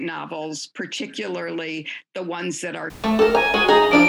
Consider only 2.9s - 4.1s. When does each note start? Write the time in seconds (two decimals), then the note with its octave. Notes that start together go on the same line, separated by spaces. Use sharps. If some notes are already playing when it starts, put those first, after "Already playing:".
3.04 A3
3.19 A4 A#4
3.35 G#5 A#5
3.54 G#3 F#4
3.68 D#4 G#4 A#5
3.91 F3 D4 F4 D7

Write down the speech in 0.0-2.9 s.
novels, particularly the ones that are